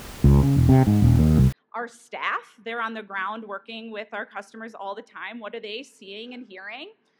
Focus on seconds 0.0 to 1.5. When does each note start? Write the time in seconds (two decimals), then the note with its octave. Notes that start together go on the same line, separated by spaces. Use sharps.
0.24 C#2
0.43 C#3
0.56 E1
0.69 C3
0.87 G#2
1.02 D#1
1.19 D#2
1.38 C2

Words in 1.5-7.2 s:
Our staff, they're on the ground working with our customers all the time. What are they seeing and hearing?